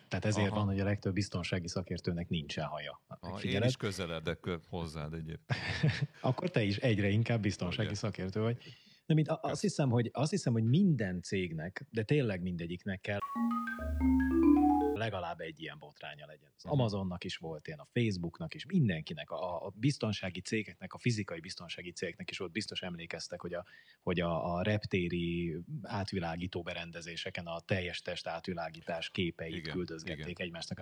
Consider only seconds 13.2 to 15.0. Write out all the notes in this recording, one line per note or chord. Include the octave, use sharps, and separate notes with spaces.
C#6
A#3
D#6
G6
D2
C4
G#6
E4
D4
F#5
G#5
A4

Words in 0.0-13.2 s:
Tehát ezért Aha. van, hogy a legtöbb biztonsági szakértőnek nincsen haja. Ah, én Megfigyeled? is közeledek hozzád egyébként. Akkor te is egyre inkább biztonsági Ugye. szakértő vagy. De mint a- azt hiszem, hogy, azt hiszem, hogy minden cégnek, de tényleg mindegyiknek kell